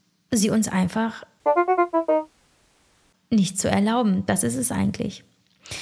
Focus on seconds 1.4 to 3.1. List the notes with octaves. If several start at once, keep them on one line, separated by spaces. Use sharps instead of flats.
D4
F4
F#4
F4
E4
D#4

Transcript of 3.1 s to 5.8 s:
nicht zu erlauben. Das ist es eigentlich.